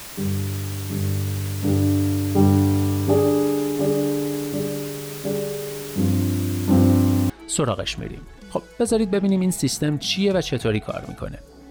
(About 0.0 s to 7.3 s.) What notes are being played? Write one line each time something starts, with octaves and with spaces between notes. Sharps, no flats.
G2 D3 G3
G2 D3 G3
G2 D3 G3
G2 D3 G3
D3 G3 D4 G#4 D5
D3 G3 D4 G#4 D5
D3 G3 D4 G#4 D5
D3 G3 D4 G#4 D5
G2 F3 C4 F4
G2 F3 C4 F4